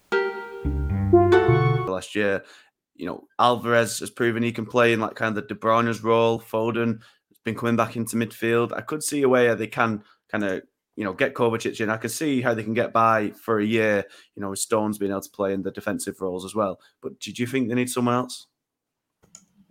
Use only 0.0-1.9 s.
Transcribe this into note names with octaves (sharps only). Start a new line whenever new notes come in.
G4 A#4
C#2 D4
G2
F4
F#4 A4 F#5
B2 D3 C#6